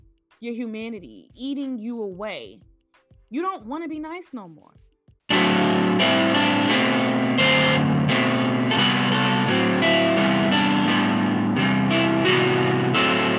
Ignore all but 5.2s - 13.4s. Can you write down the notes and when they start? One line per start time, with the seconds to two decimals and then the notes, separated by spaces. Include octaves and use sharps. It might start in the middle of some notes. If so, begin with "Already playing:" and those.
5.30 A2 F#3 A3 C4 D4
5.99 A2 G3 C4 E4
6.35 D4
6.69 B2 A3 C4
7.38 F#2 D3 A3 C4 C5
8.08 B2 A3 C4
8.71 A4
8.77 C3 G3 B3 B4
9.12 A4
9.46 A2 F#3 C4
9.82 E4
10.16 E2 C3 G3 B3
10.51 D4
10.85 A2 G3 B3
11.56 E2 C3 G3
11.90 E4
12.25 C3 E3 G3 B3 F#4
12.94 A2 F#3 C4 A4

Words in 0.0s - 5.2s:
your humanity, eating you away, you don't want to be nice no more.